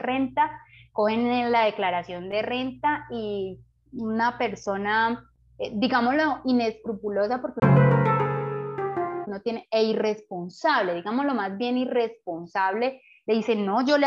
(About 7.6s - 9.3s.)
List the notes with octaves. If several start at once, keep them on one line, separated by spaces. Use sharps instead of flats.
C#3 F#3 A3 C#4 C5
B4
A#4
A4
G#4
G4
F4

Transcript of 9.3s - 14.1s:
uno tiene, e irresponsable, digámoslo más bien irresponsable, le dice, no, yo le